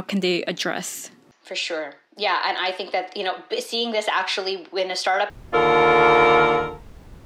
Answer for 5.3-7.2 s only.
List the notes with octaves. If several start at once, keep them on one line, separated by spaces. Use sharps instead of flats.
D#2 D3 F4 A4 A#4